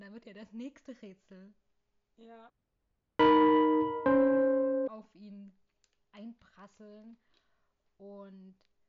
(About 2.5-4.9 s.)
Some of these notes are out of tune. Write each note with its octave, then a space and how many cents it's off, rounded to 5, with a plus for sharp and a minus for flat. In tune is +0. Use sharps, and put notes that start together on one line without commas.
D#4 -5 A#4 +10 B5 +0
C#4 +0 C5 +5